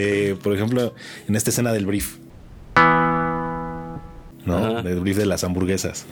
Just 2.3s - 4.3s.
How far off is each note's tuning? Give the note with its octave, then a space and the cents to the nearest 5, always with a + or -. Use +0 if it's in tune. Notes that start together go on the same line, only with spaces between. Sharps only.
E3 +0 B3 +0